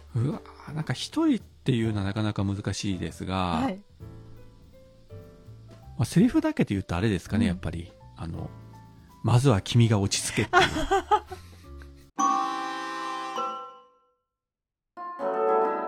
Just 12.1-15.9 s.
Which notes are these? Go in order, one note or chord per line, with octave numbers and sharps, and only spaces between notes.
E3 C4 C#4 G4 C#6 D6
B4 C6
F4
F#3 A3 B3 C#4
A4
G3 E4 G#4
D3 D#4 E4